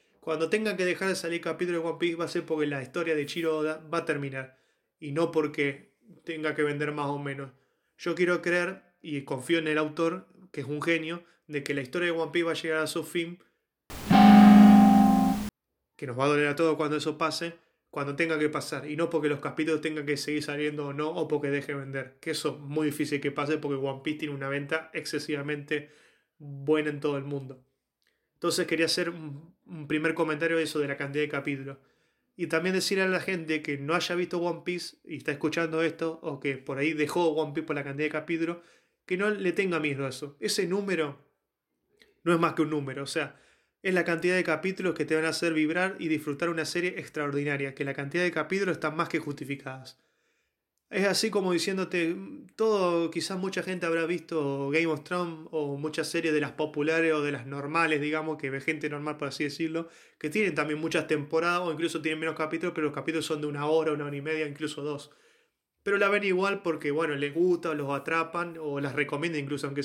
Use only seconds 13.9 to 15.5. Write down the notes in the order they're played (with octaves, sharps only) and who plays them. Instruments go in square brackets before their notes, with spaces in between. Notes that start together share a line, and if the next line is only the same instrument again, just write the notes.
[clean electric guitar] F#3 C4 F#5 [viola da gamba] G#3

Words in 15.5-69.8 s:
que nos va a doler a todos cuando eso pase, cuando tenga que pasar, y no porque los capítulos tengan que seguir saliendo o no, o porque deje de vender, que eso es muy difícil que pase porque One Piece tiene una venta excesivamente buena en todo el mundo. Entonces quería hacer un, primer comentario de eso, de la cantidad de capítulos. Y también decirle a la gente que no haya visto One Piece y está escuchando esto, o que por ahí dejó One Piece por la cantidad de capítulos, que no le tenga miedo a eso. Ese número no es más que un número, o sea, es la cantidad de capítulos que te van a hacer vibrar y disfrutar una serie extraordinaria, que la cantidad de capítulos están más que justificadas. Es así como diciéndote, todo, quizás mucha gente habrá visto Game of Thrones o muchas series de las populares o de las normales, digamos, que ve gente normal por así decirlo, que tienen también muchas temporadas o incluso tienen menos capítulos, pero los capítulos son de una hora, una hora y media, incluso dos. Pero la ven igual porque, bueno, les gusta, los atrapan o las recomiendan incluso aunque